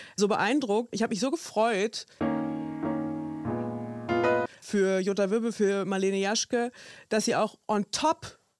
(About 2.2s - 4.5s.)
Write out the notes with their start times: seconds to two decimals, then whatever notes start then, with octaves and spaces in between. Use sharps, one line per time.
2.21 D#3 A#3 C#4
2.83 D#3 A#3 C#4
3.45 A#2 G#3 B3
4.08 A#2 G#3 B3 F4
4.24 B4 D#5